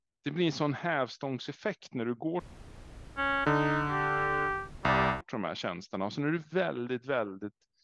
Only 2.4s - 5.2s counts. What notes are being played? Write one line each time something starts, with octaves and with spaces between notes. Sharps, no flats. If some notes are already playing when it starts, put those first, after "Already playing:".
C#4
D3 D#4
G4
C2 G3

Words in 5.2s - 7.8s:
till de här tjänsterna så är du väldigt, väldigt